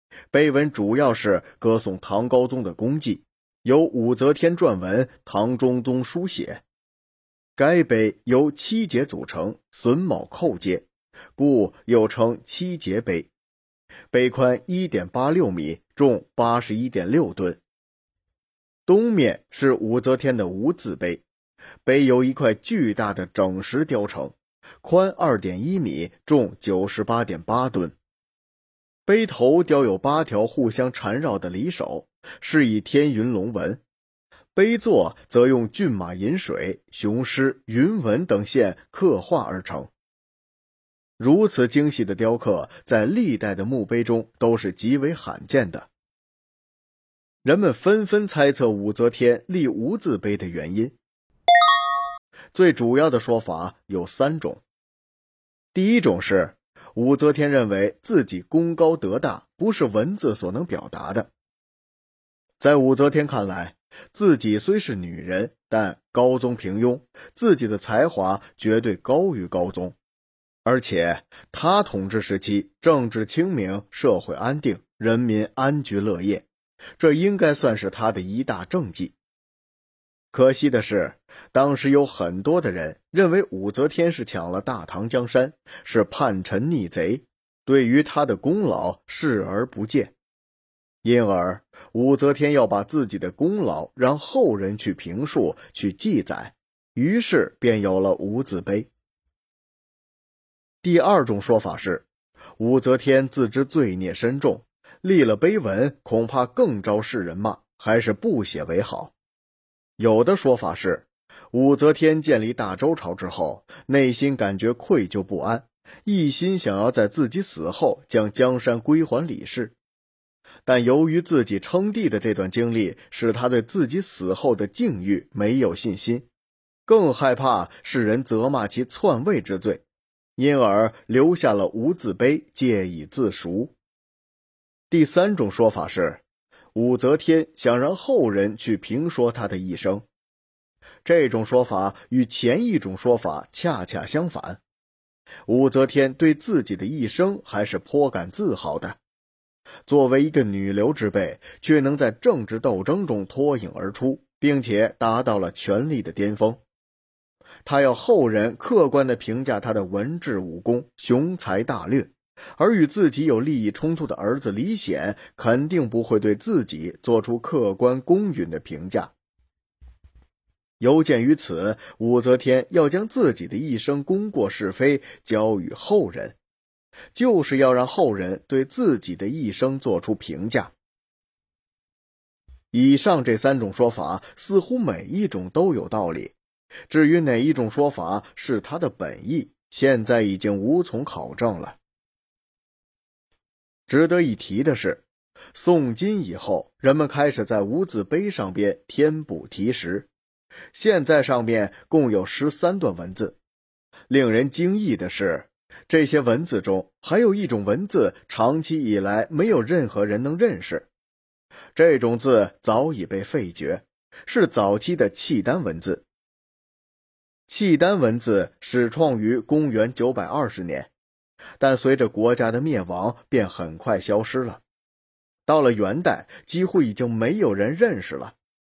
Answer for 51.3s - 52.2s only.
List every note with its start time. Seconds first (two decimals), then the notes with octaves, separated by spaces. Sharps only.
51.48 F5
51.55 A#6
51.61 D#6
51.68 C#6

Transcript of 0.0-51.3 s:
碑文主要是歌颂唐高宗的功绩，由武则天撰文，唐中宗书写。该碑由七节组成，榫卯扣接，故又称七节碑。碑宽一点八六米，重八十一点六吨。东面是武则天的无字碑，碑由一块巨大的整石雕成，宽二点一米，重九十八点八吨。碑头雕有八条互相缠绕的离手，是以天云龙纹；碑座则用骏马饮水、雄狮、云纹等线刻画而成。如此精细的雕刻，在历代的墓碑中都是极为罕见的。人们纷纷猜测武则天立无字碑的原因，